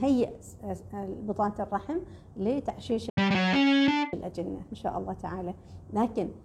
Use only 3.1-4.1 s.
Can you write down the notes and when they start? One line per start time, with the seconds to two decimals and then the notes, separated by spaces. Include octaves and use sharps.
3.18 G3
3.31 G3
3.35 F#3
3.53 C#4
3.88 D4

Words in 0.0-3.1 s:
نهيئ بطانة الرحم لتعشيش